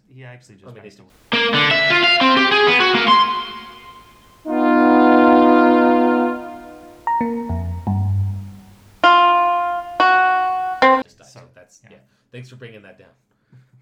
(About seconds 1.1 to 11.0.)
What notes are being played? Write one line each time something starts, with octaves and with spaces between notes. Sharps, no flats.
A#3
D3
E5
F4
F5
C4
G4
G#4
B3
F#4
A#3
C6
B3 D#4 F4
A#5
A#3
F2
G2
F4
F#4
C4